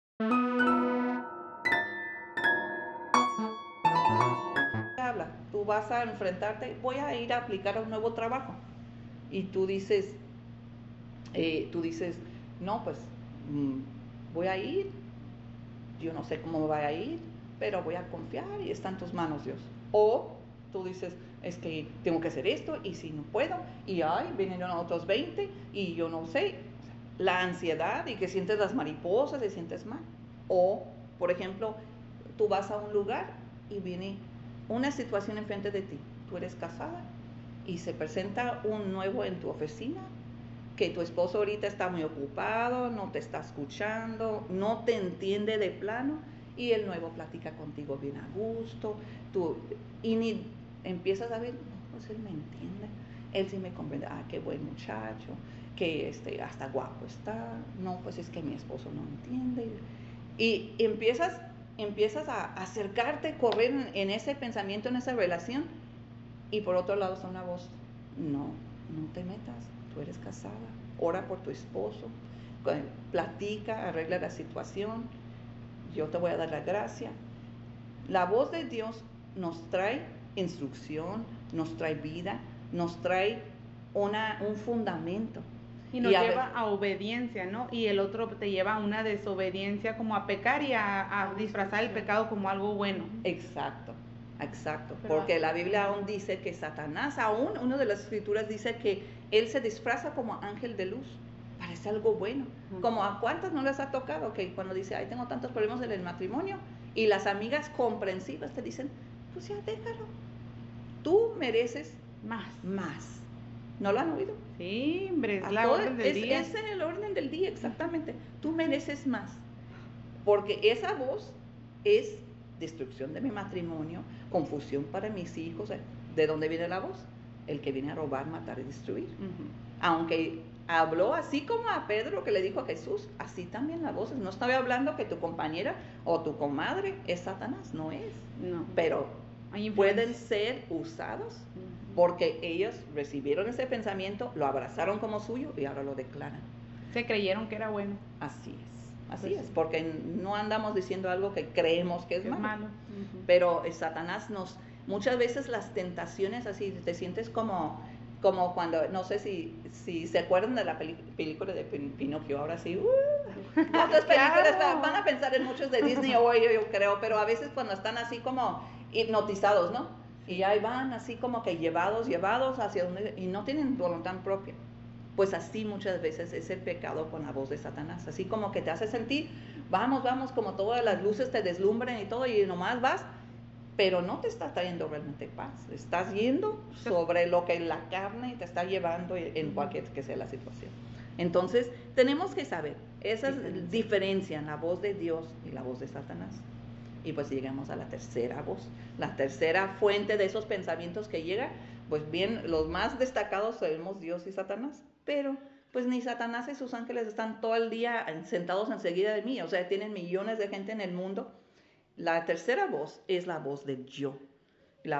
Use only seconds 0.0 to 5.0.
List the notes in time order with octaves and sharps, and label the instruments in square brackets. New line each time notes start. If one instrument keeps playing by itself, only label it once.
[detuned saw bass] A3
[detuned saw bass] B3 [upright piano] D#6
[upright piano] F#6
E6
B6
A6
A6
G#6
[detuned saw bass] B3 [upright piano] C#6
[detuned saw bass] A3
[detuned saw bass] E3 [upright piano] A5
[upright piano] B5
A5
[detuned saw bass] A2
[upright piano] B5
[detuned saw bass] B2 [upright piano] C#6
[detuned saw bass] C#3 [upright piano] G#6
[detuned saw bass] A2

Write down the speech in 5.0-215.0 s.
habla, tú vas a enfrentarte, voy a ir a aplicar un nuevo trabajo. Y tú dices, eh, tú dices, no, pues mm, voy a ir, yo no sé cómo me va a ir, pero voy a confiar y está en tus manos, Dios. O tú dices, es que tengo que hacer esto y si no puedo, y ay, vienen otros 20 y yo no sé, la ansiedad y que sientes las mariposas y sientes mal. O, por ejemplo, tú vas a un lugar y viene una situación enfrente de ti, tú eres casada y se presenta un nuevo en tu oficina que tu esposo ahorita está muy ocupado, no te está escuchando, no te entiende de plano y el nuevo platica contigo bien a gusto, tú, y ni empiezas a ver, no, pues él me entiende, él sí me comprende, ah, qué buen muchacho, que este, hasta guapo está, no, pues es que mi esposo no entiende. Y empiezas, empiezas a acercarte, correr en, ese pensamiento, en esa relación, y por otro lado está una voz, no, no te metas, tú eres casada, ora por tu esposo, platica, arregla la situación, yo te voy a dar la gracia. La voz de Dios nos trae instrucción, nos trae vida, nos trae una, un fundamento. Y nos lleva a obediencia, ¿no? Y el otro te lleva a una desobediencia como a pecar y a, disfrazar el pecado como algo bueno. Exacto, exacto. Porque la Biblia aún dice que Satanás, aún una de las escrituras dice que él se disfraza como ángel de luz. Parece algo bueno. Como a cuántas no les ha tocado que cuando dice, ay, tengo tantos problemas en el matrimonio, y las amigas comprensivas te dicen, pues ya déjalo. Tú mereces más. Más. ¿No lo han oído? Sí, hombre, es la orden del día. Es el orden del día, exactamente. Tú mereces más. Porque esa voz es destrucción de mi matrimonio, confusión para mis hijos. ¿De dónde viene la voz? El que viene a robar, matar y destruir. Aunque habló así como a Pedro que le dijo a Jesús, así también la voz. No estaba hablando que tu compañera o tu comadre es Satanás, no es. No. Pero pueden ser usados porque ellos recibieron ese pensamiento, lo abrazaron como suyo y ahora lo declaran. Se creyeron que era bueno. Así es, así pues es, porque no andamos diciendo algo que creemos que es, malo. Pero Satanás nos, muchas veces las tentaciones así, te sientes como, como cuando, no sé si, si se acuerdan de la película de Pinocchio, ahora sí, uh, películas van a pensar en muchos de Disney hoy, yo creo, pero a veces cuando están así como hipnotizados, ¿no? Y ahí van así como que llevados, llevados hacia donde, y no tienen voluntad propia. Pues así muchas veces es el pecado con la voz de Satanás, así como que te hace sentir, vamos, vamos, como todas las luces te deslumbren y todo, y nomás vas, pero no te está trayendo realmente paz, estás yendo sobre lo que la carne te está llevando en cualquier que sea la situación. Entonces, tenemos que saber esa diferencia en la voz de Dios y la voz de Satanás. Y pues llegamos a la tercera voz, la tercera fuente de esos pensamientos que llega, pues bien, los más destacados somos Dios y Satanás, pero pues ni Satanás y sus ángeles están todo el día sentados enseguida de mí, o sea, tienen millones de gente en el mundo. La tercera voz es la voz del yo, la